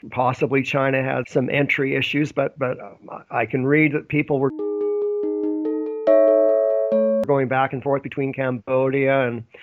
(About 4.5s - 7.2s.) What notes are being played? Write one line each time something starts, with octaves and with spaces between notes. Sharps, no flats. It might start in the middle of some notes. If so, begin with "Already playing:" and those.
Already playing: D#4
G#4
G#4
G#4
D#4
D#4
A4
A4
D#4 C#5 E5
A4
A4
A4
A3 C#5